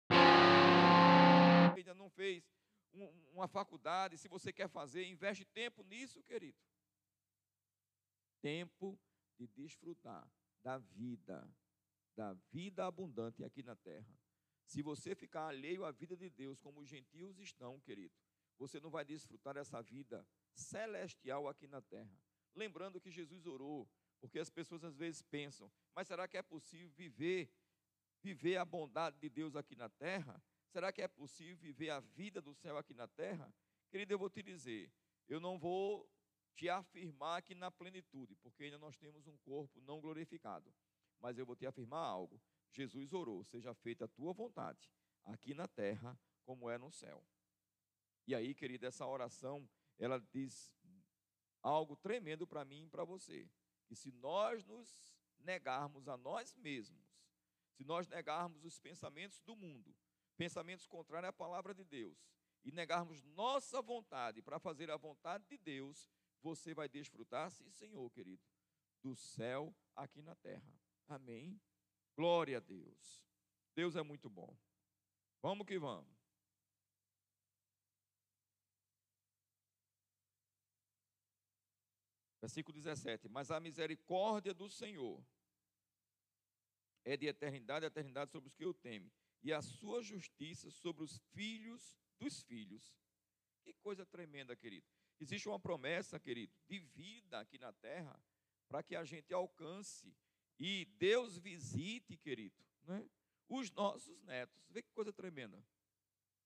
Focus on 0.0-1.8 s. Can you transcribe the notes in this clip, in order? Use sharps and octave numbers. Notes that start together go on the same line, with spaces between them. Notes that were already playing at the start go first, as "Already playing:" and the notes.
F3 C#4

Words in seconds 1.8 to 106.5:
ainda não fez uma faculdade, se você quer fazer, investe tempo nisso, querido. Tempo de desfrutar da vida, da vida abundante aqui na terra. Se você ficar alheio à vida de Deus, como os gentios estão, querido, você não vai desfrutar dessa vida celestial aqui na terra. Lembrando que Jesus orou, porque as pessoas às vezes pensam, mas será que é possível viver viver a bondade de Deus aqui na terra? Será que é possível viver a vida do céu aqui na terra? Querido, eu vou te dizer, eu não vou te afirmar aqui na plenitude, porque ainda nós temos um corpo não glorificado. Mas eu vou te afirmar algo. Jesus orou: seja feita a tua vontade, aqui na terra, como é no céu. E aí, querida, essa oração, ela diz algo tremendo para mim e para você. Que se nós nos negarmos a nós mesmos, se nós negarmos os pensamentos do mundo, pensamentos contrários à palavra de Deus, e negarmos nossa vontade para fazer a vontade de Deus, você vai desfrutar, sim, Senhor, querido, do céu aqui na terra. Amém? Glória a Deus. Deus é muito bom. Vamos que vamos. Versículo 17: Mas a misericórdia do Senhor é de eternidade a eternidade sobre os que o temem, e a sua justiça sobre os filhos dos filhos. Que coisa tremenda, querido. Existe uma promessa, querido, de vida aqui na terra, para que a gente alcance e Deus visite, querido, né, os nossos netos. Vê que coisa tremenda.